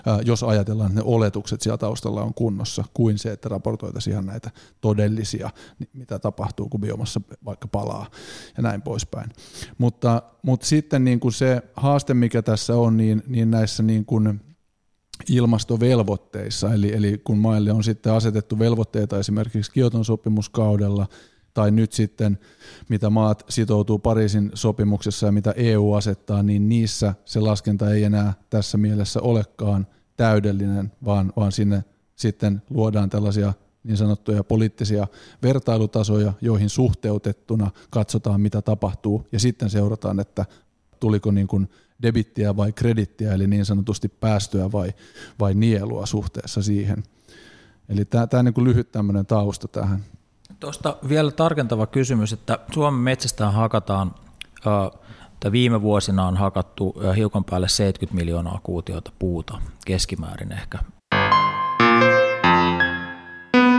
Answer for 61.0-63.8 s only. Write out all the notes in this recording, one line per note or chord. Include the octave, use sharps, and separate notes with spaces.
G1
C6
A#2
C5
F2
G#6
B3